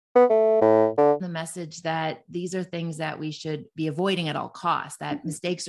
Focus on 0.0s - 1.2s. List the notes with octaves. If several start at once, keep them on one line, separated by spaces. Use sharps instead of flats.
B3
A3
A2
D3